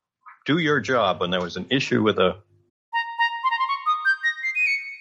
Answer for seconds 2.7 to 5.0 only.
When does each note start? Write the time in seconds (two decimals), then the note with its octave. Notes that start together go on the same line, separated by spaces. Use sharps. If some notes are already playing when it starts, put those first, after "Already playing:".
2.93 A#5
3.18 A#5
3.44 C6
3.51 A#5
3.59 C6
3.68 C#6
3.86 D#6
4.05 G6
4.24 A#6
4.43 C7
4.55 D#7
4.67 C#7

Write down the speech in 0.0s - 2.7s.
do your job when there was an issue with a